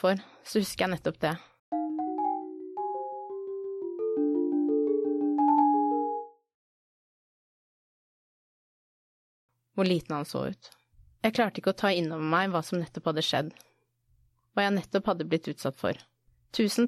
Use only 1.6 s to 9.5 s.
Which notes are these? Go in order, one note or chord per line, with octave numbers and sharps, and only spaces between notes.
D#4 F5
D#4
F#5
F#4
G#5
D#4 G5
F#4
F#4
G4 G#5
C5
G4
G4
G4
G4
F4
A4
D4
F4
D4
A4
G#4
D4
D4
D4 G#5
A5
D4 G#5
G#4
A#4